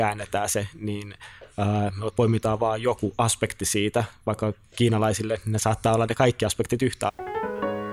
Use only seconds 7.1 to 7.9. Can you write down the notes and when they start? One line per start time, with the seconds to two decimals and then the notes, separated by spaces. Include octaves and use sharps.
7.19 F#4
7.27 G#4
7.35 A4
7.43 G#3 B4
7.57 B4
7.62 G#2 C#5